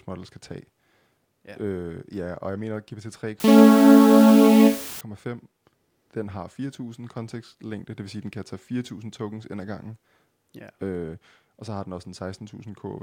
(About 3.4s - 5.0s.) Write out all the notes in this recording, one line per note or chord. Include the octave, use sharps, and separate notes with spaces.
A3 C#4